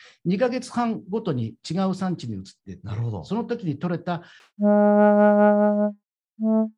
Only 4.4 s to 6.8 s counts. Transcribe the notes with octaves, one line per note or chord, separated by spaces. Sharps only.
G#3
A3